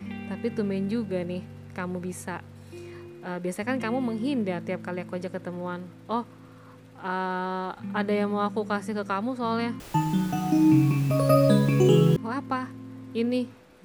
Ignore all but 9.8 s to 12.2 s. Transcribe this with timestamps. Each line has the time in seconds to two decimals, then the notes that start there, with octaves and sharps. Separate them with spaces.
9.94 D#3 A5
10.13 F#3
10.32 D#3 F#5
10.52 D#4
10.72 C#3
10.91 C#3
11.10 C#3 D#5
11.20 C#5
11.29 C#3 D#5
11.49 G#3 B4
11.68 C#3
11.80 F#4
11.89 E3 G#4